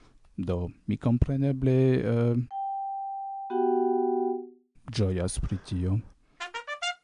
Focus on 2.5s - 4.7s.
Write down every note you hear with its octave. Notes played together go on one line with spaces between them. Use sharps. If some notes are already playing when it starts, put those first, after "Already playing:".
G5
B3 F#4 G4 F#5 G5